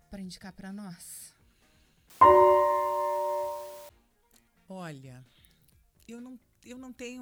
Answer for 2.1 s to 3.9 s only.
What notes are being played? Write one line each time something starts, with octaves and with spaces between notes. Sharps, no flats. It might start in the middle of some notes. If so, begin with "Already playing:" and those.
F#4 D5 A#5 C6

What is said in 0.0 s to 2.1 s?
para indicar para nós?